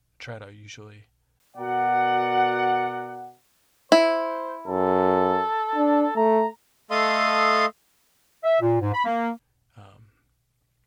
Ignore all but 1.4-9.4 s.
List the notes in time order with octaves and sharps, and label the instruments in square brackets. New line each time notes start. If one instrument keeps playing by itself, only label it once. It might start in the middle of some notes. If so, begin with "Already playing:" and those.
[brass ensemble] B2 F#4 A#4 D5 F#5
[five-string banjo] E4 [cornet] C5
[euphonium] F#2 [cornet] A4
[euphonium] D4
[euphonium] A3 [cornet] A#5
[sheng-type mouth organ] A3 A4 D#5 F5 C6 D#6
[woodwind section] E5
A#2
G#2
B5
A#3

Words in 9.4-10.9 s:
um,